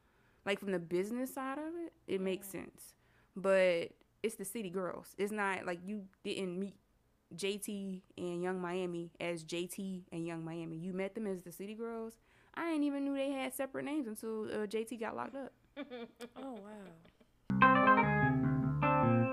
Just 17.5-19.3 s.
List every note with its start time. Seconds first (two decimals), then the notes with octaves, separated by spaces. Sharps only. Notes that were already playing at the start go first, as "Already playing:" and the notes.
Already playing: C2
17.62 C4 C5
17.75 D5
17.83 G#3 C5
17.97 A#4
18.03 D2 G#4
18.22 C3
18.43 D2
18.63 D2
18.83 C4 D4
19.03 A#2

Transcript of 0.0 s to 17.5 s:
Like from the business side of it, it makes sense. But it's the city girls. It's not like you didn't meet JT and Young Miami as JT and Young Miami. You met them as the city girls. I didn't even knew they had separate names until uh, JT got locked up. Oh wow.